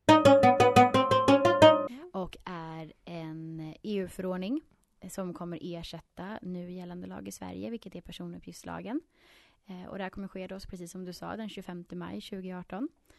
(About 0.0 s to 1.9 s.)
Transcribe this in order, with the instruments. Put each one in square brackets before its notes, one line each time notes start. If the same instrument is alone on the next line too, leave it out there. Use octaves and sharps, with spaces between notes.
[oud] D#4
C#4
B3
B3
B3
C4
C4
C#4
F4
D#4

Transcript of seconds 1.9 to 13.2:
och är en EU-förordning som kommer ersätta nu gällande lag i Sverige, vilket är personuppgiftslagen. Eh, och det här kommer ske då, precis som du sa, den 25 maj 2018.